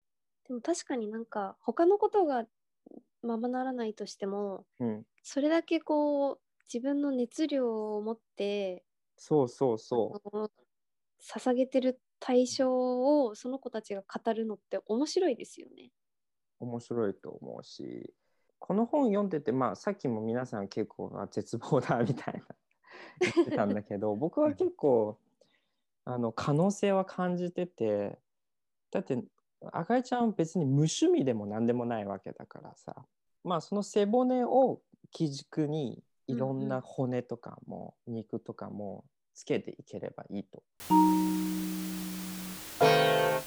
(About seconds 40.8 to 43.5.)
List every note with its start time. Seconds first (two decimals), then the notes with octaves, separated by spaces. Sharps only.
40.90 F#3 D#4 A#5
42.81 C3 D#3 A3 A4 B4 F5